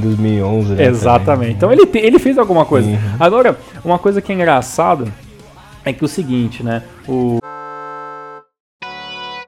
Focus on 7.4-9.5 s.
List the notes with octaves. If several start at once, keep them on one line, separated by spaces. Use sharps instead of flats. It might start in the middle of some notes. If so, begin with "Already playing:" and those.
D3 A4 C5
D2 F#3 B4 F#5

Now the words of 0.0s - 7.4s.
2011. Né, Exatamente. Então ele, ele fez alguma coisa. Uhum. Agora, uma coisa que é engraçada é que o seguinte, né? O,